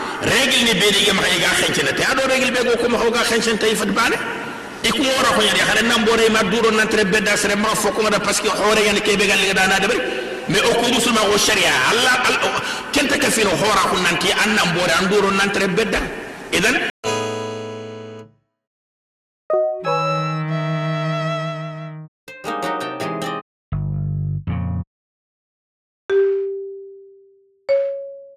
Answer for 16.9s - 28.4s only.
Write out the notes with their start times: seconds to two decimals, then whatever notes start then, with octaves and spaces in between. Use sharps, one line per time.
17.04 A2 B3 D#4 G#4
19.50 F#4 D#5
19.85 D#3 B4 C#5 G#5 E6
20.50 E5
22.28 C5
22.44 G3 G#3 A#3 D#4
22.62 F#3 D#4 F#4 G4
22.80 C3 D#4 G5 A5
23.00 C3 E3 G#3 G#4 C6
23.22 C4 D5 D#5
23.72 G1
24.47 F2 A#2 C#3
26.10 G4
27.69 C#5